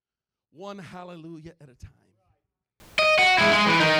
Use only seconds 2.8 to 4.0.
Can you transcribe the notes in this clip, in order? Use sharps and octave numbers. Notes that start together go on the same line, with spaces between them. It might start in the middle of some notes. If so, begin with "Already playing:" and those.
D#5
F#4
G#3 E4
G#3
E3
D#4 A#4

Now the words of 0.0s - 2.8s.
one hallelujah at a time.